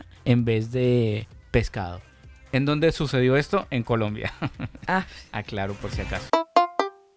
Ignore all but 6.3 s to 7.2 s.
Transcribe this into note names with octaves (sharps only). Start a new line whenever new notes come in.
E4
F4
G4